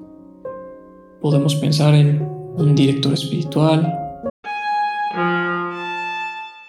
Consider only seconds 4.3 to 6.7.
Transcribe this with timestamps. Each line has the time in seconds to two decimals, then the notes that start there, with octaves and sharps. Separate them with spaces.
4.47 G#5
5.14 F3
5.74 A5